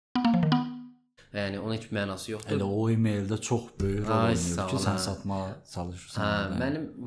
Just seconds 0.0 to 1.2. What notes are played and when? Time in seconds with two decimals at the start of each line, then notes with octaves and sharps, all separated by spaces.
0.15 B3
0.25 A#3
0.34 F3
0.43 D#3
0.52 B3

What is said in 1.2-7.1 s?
yəni onun heç bir mənası yoxdur. Elə o e-maildə çox böyük rol Ay, oynayır ki, sən hə. satmağa çalışırsan. Hə, mənim